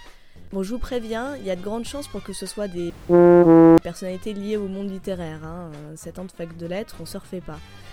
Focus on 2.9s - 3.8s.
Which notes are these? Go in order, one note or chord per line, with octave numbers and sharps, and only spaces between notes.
F3
E3